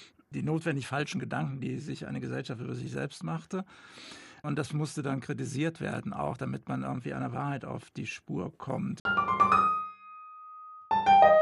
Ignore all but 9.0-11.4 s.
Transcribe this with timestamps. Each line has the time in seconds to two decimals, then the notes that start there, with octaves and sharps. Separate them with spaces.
9.05 F6
9.17 D6
9.28 C6
9.40 D6
9.52 D#6
10.91 A5
11.06 G5
11.22 D#5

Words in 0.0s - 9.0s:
die notwendig falschen Gedanken, die sich eine Gesellschaft über sich selbst machte. Und das musste dann kritisiert werden, auch damit man irgendwie einer Wahrheit auf die Spur kommt.